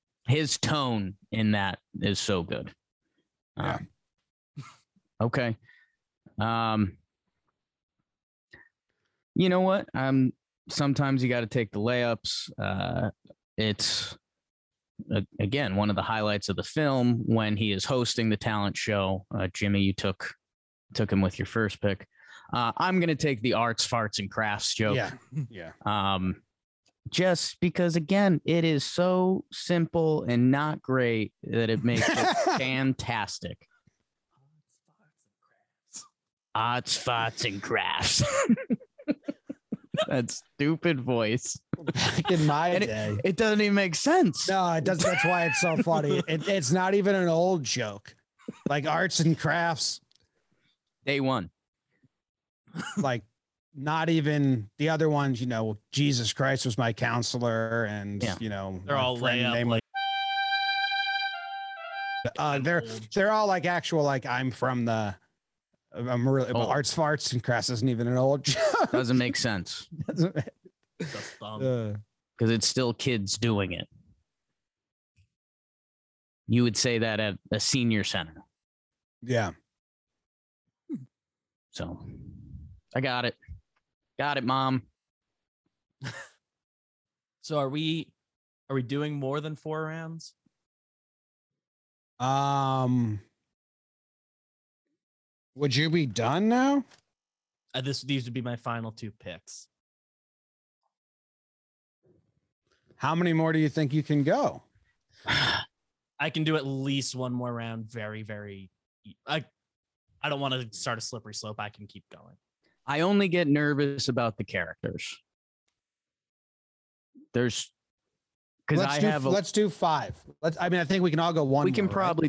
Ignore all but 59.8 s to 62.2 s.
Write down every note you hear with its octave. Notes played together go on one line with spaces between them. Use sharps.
G5
F5
G5
E5
F5
G5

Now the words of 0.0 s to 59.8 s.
his tone in that is so good. Yeah. Um, okay. Um. You know what? Um. Sometimes you got to take the layups. Uh, it's uh, again one of the highlights of the film when he is hosting the talent show. Uh, Jimmy, you took took him with your first pick. Uh, I'm going to take the arts, farts, and crafts joke. Yeah. Yeah. Um, just because, again, it is so simple and not great that it makes it fantastic. Arts, farts, and crafts. that stupid voice. Back in my And day. It doesn't even make sense. No, it doesn't. That's why it's so funny. It, it's not even an old joke. Like arts and crafts, Day one. like not even the other ones, you know, Jesus Christ was my counselor and Yeah. you know, They're all friend layup, name was-